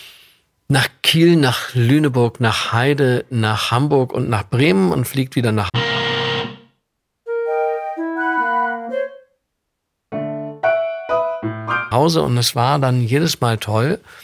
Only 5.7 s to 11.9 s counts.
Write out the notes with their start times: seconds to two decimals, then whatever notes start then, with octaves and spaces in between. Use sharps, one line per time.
5.74 C2 A#3
7.27 A#4
7.46 D#5 G5
7.97 E4
8.16 F#5 B5 F#6
8.39 A#3
8.90 C5 C#5
10.12 D3 A3
10.63 E5 F#5 C#6 F#6 D7
11.09 B4 E5 D#6
11.42 A2
11.67 C6 D6 D#6 F6 G6 D7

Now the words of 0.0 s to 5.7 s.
nach Kiel, nach Lüneburg, nach Heide, nach Hamburg und nach Bremen und fliegt wieder nach